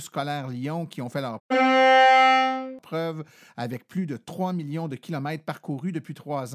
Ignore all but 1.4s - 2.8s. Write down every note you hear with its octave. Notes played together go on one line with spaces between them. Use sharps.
C4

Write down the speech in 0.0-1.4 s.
scolaires Lyon qui ont fait leur